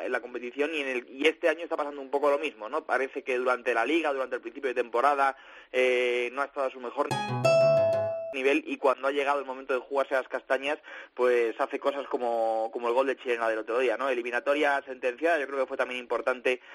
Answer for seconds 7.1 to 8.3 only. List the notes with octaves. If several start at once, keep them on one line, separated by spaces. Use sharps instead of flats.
G#3 G#5
B2
D2 E5
D2
G#2
G#2